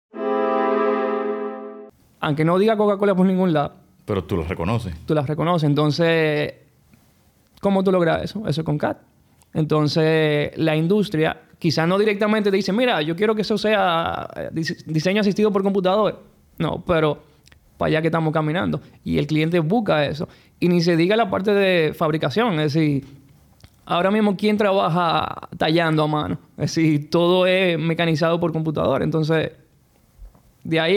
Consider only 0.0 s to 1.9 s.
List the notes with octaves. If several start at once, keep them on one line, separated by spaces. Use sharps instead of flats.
A3 C4 E4 G4 G#4